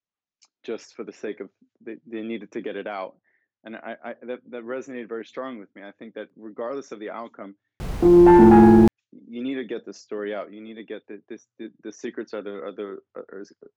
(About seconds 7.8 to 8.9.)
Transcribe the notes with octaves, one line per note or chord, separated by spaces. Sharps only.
F3
A5
A2
G#5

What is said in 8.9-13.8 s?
you need to get this story out. You need to get the this the, the secrets are the are the are,